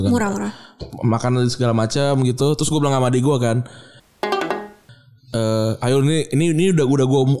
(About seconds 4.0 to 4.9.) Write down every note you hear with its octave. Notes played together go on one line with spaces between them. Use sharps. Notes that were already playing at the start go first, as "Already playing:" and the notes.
G#3
G4
E3
G#3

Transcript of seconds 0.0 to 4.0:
kan. Murah-murah makan segala macam gitu. Terus gue bilang sama adik gue kan